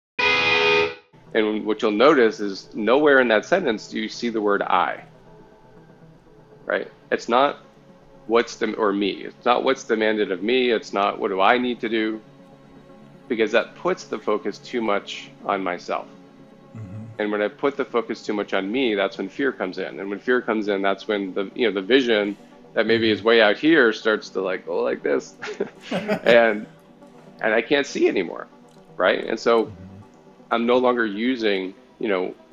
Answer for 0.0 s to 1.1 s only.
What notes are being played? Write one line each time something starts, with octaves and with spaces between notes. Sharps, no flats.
G#4 B4